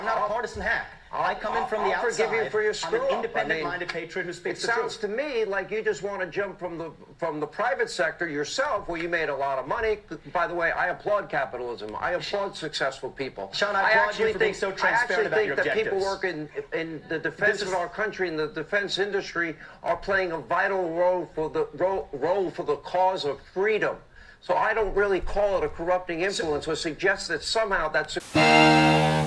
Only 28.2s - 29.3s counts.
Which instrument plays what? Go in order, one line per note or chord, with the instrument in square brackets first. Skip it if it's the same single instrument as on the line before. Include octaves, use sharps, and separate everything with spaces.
[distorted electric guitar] D#2 [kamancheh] A#3 G5 [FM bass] D#4 [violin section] F5 E6 F6